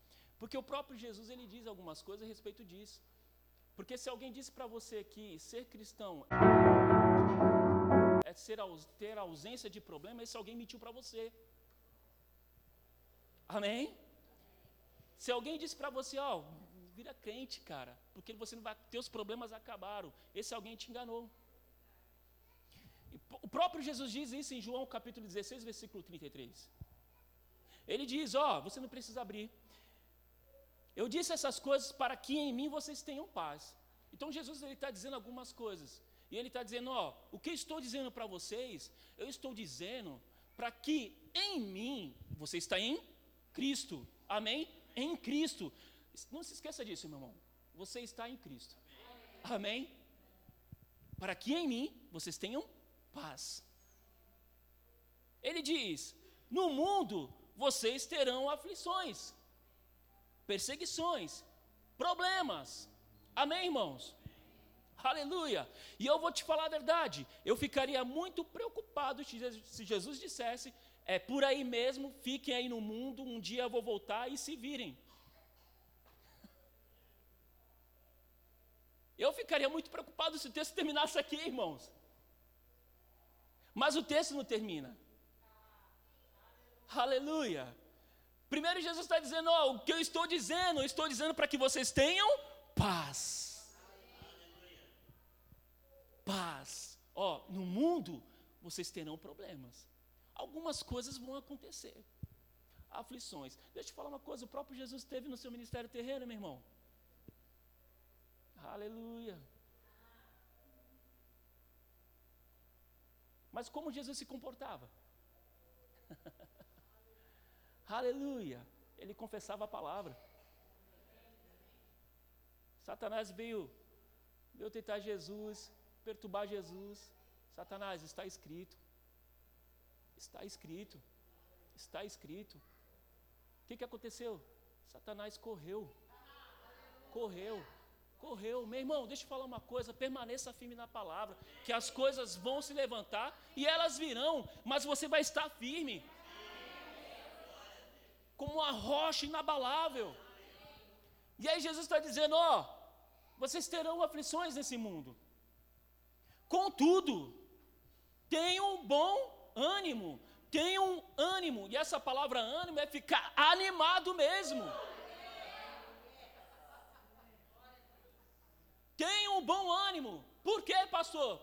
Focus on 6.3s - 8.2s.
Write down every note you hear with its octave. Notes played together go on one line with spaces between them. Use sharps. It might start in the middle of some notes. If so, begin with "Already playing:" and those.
Already playing: B1
A2 F#3 A3
B1
A2 F#3 A3
G2
F#3 A3 C#4 E4
G2
F#3 A3 C#4 E4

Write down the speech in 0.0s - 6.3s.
Porque o próprio Jesus, ele diz algumas coisas a respeito disso. Porque se alguém disse para você que ser cristão